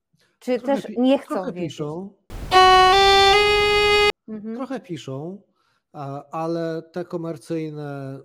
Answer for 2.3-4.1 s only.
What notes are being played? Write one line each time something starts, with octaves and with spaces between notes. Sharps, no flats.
F#4
G4
G#4